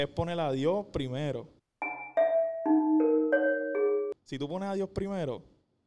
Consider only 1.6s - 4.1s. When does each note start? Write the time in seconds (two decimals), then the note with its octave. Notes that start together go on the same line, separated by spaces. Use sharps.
1.82 G#5
2.17 E5
2.66 D#4
3.00 A#4
3.32 C#5
3.75 G#4